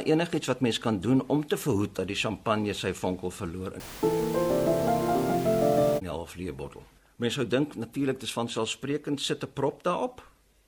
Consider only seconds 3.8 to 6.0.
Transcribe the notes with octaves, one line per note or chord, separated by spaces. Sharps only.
E3 A4
A#3
F4 C5
C3 D5
E3 E5
A#3
F5
F4
F5
C3
F3 F5
A3 E5
D3 D5
D3 D5